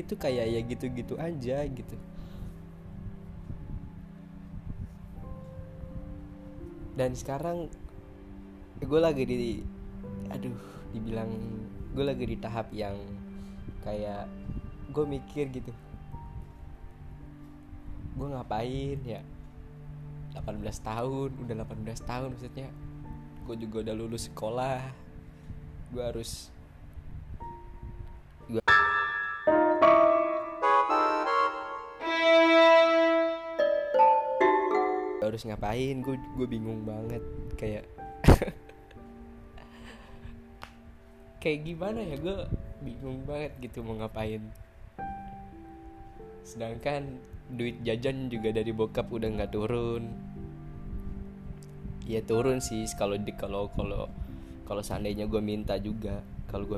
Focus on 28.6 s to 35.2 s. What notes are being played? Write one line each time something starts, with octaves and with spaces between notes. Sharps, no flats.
D6 E6 G#6 A6
D#4 F4
E4 D#5 E5 C#6 D6
G#4 B4 C#5
D#4 F4 G4 A4 E6
A#4 C#5 C6
E4
D5 D#5
C5 A5
D#4 F#4 G4 E5
G#4 F#5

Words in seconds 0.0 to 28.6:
tuh kayak ya gitu-gitu aja gitu. Dan sekarang gue lagi di aduh dibilang gue lagi di tahap yang kayak gue mikir gitu. Gue ngapain ya? 18 tahun udah 18 tahun maksudnya. Gue juga udah lulus sekolah. Gue harus gue